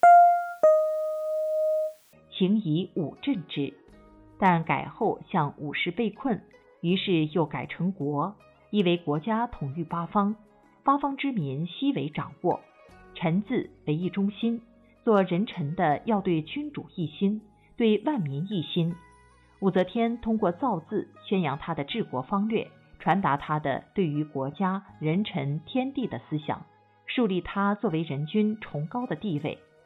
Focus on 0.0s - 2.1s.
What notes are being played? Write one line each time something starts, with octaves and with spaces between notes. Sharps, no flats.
F5
D#5